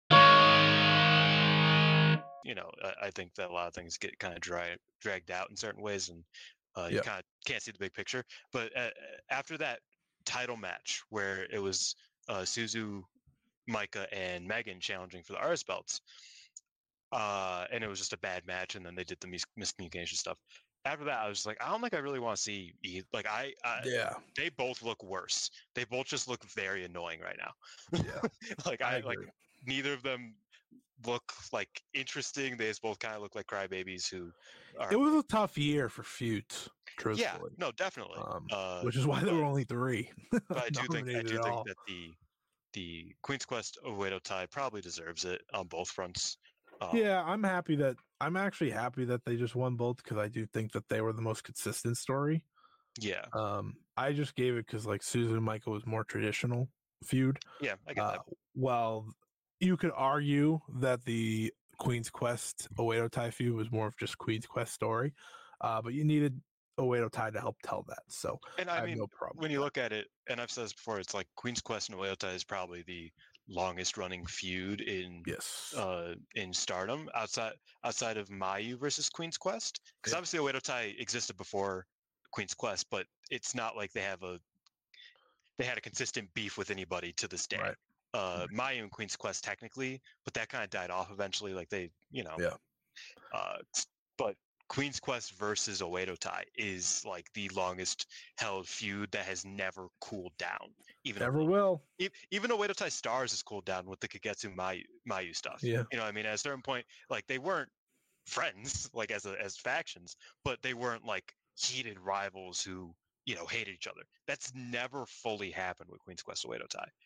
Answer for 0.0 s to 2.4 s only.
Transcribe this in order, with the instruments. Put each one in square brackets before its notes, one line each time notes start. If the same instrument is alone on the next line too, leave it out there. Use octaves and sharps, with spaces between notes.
[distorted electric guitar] D#3 G#3 [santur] C#5 F5